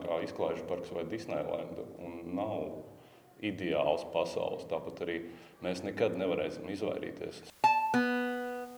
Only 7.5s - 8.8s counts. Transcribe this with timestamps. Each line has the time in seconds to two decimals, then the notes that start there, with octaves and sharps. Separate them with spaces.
7.64 A5
7.94 B3